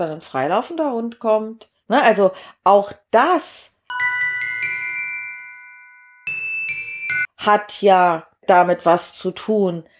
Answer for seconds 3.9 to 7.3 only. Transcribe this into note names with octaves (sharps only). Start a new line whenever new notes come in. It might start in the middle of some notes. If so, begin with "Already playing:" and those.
Already playing: B5 F#6
B6
B6
C7
D7
E7
D7
F#6 C7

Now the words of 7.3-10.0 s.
hat ja damit was zu tun,